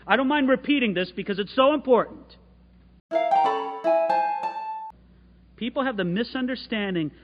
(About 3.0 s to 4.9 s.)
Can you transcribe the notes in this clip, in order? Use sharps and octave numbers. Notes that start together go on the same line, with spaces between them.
E4 A#4 F5
G5 A#5
C#4 A4 B5
E4 G#5
C5 G#5 A5
A5